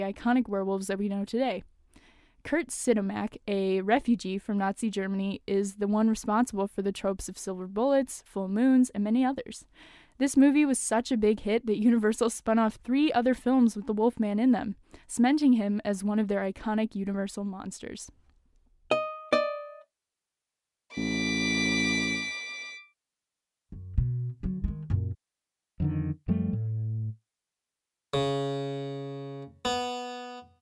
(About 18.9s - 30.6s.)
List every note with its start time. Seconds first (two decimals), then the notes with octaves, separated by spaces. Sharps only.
18.91 D#5
19.33 D5 D#5
20.97 A1 D6 B6
23.72 F#2
23.98 B2
24.43 D3 F#3
24.64 D#3 G#3
24.90 F#2 A#2
25.80 F2 D3 D#3
26.28 F#2 F3 G3 A3
26.53 A2
28.14 C#3
29.65 B3